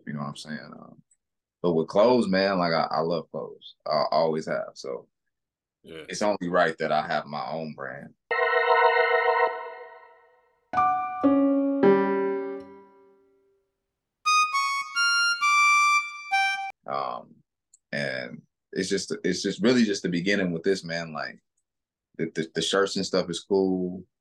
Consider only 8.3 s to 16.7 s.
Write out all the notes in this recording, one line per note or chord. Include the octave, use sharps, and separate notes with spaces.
A#4 B4 E5 F#5 A#5 C6
F#5 D6
C#4
G3
D#6
C#6
F6
D6
G5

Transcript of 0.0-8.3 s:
You know what I'm saying? Um, but with clothes, man, like I, I love clothes. I always have. So yeah. it's only right that I have my own brand.